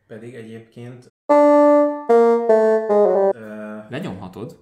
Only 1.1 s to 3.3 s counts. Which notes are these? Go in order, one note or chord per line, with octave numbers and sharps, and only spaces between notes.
D4
A#3
A3
G#3
F#3
G3